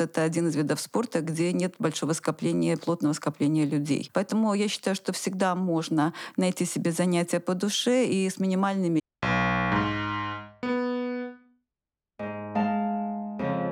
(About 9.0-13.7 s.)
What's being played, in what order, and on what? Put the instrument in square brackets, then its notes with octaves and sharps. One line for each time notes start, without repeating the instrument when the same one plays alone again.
[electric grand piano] B1
G#2
B3
[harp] G#2
G#3 F5 A5
F2 C#3 F3